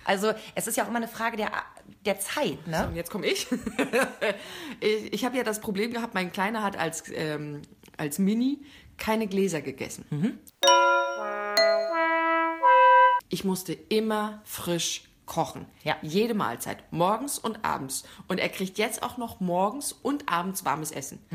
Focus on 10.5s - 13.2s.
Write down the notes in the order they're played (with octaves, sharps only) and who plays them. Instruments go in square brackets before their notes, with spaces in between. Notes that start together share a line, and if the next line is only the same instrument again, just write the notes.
[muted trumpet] F4 [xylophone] C#5 B5
[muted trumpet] G#3
[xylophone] E5
[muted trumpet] E4
[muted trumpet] C5 [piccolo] B5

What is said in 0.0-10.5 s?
Also es ist ja auch immer eine Frage der, der Zeit, ne? Und jetzt komme ich. ich ich habe ja das Problem gehabt, mein Kleiner hat als, ähm, als Mini keine Gläser gegessen.